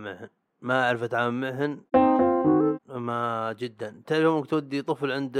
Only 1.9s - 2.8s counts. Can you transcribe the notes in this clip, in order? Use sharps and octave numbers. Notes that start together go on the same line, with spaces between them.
C4 D#4
C4 F4
D#3 F#4
A4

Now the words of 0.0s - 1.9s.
معهن ما أعرف أتعامل معهن